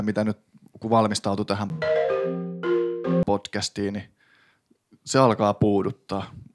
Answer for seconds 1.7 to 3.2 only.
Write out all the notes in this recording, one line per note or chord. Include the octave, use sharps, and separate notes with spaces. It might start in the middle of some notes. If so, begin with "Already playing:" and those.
Already playing: D#3 A#3
A#4 D#5
C5 F5
G4 C5
F3 C4
F4 A#4
F3 C4 G4 C5